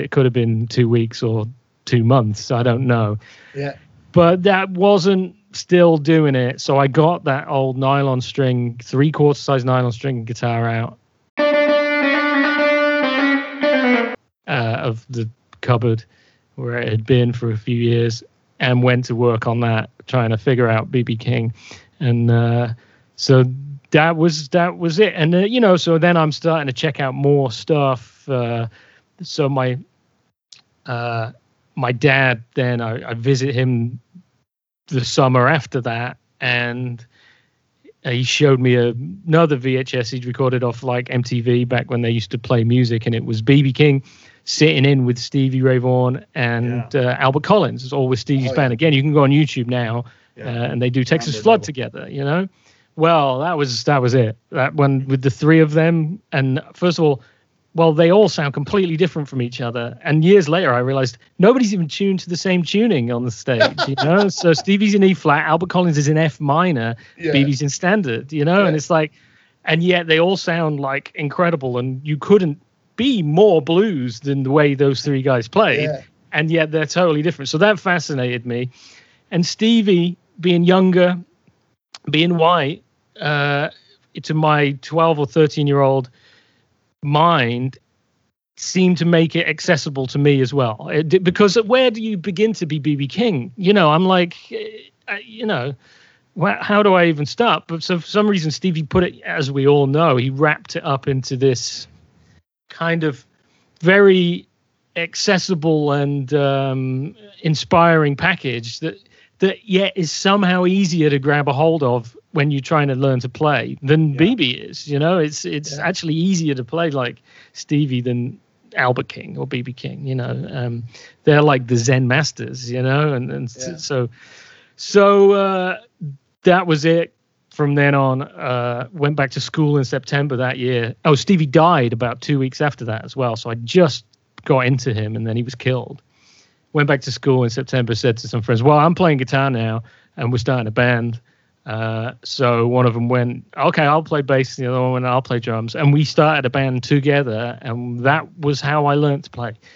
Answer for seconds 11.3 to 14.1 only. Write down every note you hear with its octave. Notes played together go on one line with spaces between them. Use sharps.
D4
D4
D4
C#4
D4
C#4
D4
D4
C4
C#4
D4
C4
B3
A#3